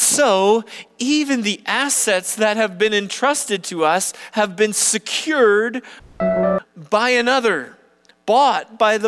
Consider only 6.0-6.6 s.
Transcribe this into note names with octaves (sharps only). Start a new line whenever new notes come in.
F#3 E5
F#3
D5